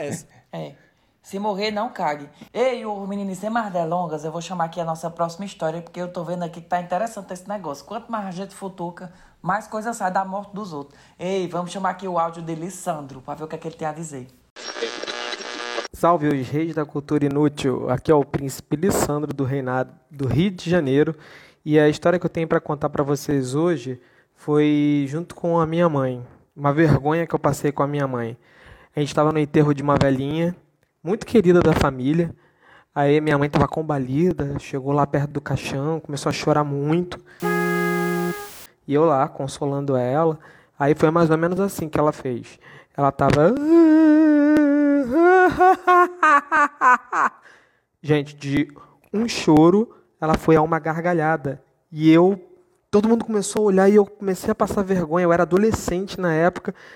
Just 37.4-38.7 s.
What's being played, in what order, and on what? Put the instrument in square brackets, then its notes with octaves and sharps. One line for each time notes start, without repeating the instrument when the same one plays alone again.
[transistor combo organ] F3 [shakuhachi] G#4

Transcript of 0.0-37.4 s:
é essa. É. Se morrer, não cague. Ei, o menino, sem mais delongas, eu vou chamar aqui a nossa próxima história, porque eu tô vendo aqui que tá interessante esse negócio. Quanto mais a gente futuca, mais coisa sai da morte dos outros. Ei, vamos chamar aqui o áudio de Lissandro, pra ver o que, é que ele tem a dizer. Salve os reis da cultura inútil. Aqui é o príncipe Lissandro do reinado do Rio de Janeiro e a história que eu tenho para contar para vocês hoje foi junto com a minha mãe. Uma vergonha que eu passei com a minha mãe. A gente estava no enterro de uma velhinha muito querida da família. Aí minha mãe estava combalida, chegou lá perto do caixão, começou a chorar muito